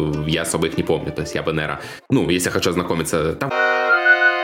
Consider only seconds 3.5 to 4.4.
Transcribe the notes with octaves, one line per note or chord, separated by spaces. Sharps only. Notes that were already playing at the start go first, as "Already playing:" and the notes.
Already playing: C4 F#4 A#4 D#5
F#6
F4 C5 D#5 F#5 F6
F#6
F#6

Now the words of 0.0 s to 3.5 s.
я особо их не помню, то есть я бы, наверное, ну, если хочу ознакомиться, там